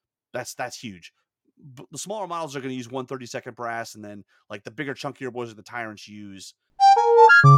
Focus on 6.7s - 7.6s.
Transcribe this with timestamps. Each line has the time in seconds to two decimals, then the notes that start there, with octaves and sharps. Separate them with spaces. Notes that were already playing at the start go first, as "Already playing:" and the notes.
6.80 G5
6.96 A#4 G#5
7.16 A5
7.29 F6 G#6
7.44 C#3 D6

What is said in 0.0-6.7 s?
that's that's huge. B- the smaller models are going to use one thirty second brass, and then like the bigger chunkier boys of the tyrants use